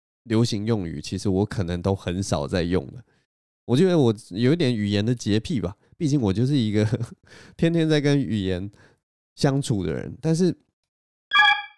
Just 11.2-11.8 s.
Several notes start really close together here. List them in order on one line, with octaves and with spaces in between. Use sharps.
G#6 D6 G#5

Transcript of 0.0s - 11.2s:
流行用语，其实我可能都很少在用了。我觉得我有一点语言的洁癖吧，毕竟我就是一个天天在跟语言相处的人，但是。